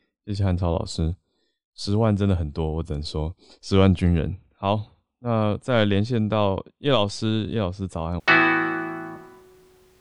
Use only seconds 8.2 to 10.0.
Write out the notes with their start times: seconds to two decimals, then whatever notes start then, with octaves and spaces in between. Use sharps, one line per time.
8.28 A2 E3 B3 E4 F#4